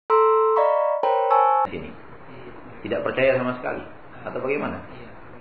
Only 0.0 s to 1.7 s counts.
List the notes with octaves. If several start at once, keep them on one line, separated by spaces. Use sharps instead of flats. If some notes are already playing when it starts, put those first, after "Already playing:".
A4 A#5 C6 E6
D5 D#5 F5 A#5 B5 C#6
A#4 C5 C#5 G5 A#5 B5
C5 G#5 A5 C#6 E6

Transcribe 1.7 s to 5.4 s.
di sini? Tidak percaya sama sekali atau bagaimana?